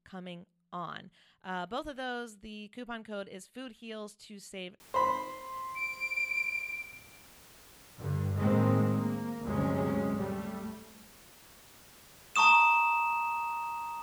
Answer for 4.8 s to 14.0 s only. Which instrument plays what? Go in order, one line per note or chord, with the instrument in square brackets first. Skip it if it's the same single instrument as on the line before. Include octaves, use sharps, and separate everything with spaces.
[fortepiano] C5 B5
[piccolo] D7
[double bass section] G2 D3
A2 D#3 G#3 A#3 C4
A#3
D2 G2 C3 F#3 G#3 C#4
G3 A3
[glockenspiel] A5 A#5 C#6 D#6 E7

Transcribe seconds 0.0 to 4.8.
coming on. Uh, both of those, the coupon code is Food Heals to save